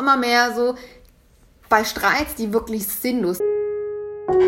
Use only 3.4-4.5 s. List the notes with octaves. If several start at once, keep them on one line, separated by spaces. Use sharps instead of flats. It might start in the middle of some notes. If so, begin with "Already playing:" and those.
Already playing: G#4
F#4